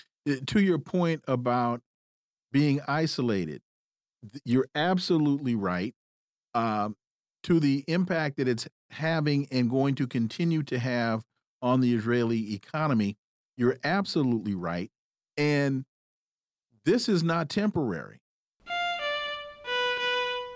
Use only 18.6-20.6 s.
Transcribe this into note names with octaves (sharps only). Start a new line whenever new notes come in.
F5
D5
B4
B4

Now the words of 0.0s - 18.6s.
To your point about being isolated, you're absolutely right. Um, to the impact that it's having and going to continue to have on the Israeli economy, you're absolutely right. And this is not temporary.